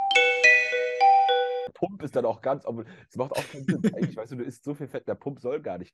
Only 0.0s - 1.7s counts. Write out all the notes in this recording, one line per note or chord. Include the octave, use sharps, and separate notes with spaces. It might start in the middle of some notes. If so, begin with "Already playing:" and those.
Already playing: G5
G7
B4 C#7 E7
D#5 B6 D#7
B4
G5
B4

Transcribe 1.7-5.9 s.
Pump ist dann auch ganz, es macht auch keinen Sinn. Eigentlich, weißt du, du isst so viel Fett, der Pump soll gar nicht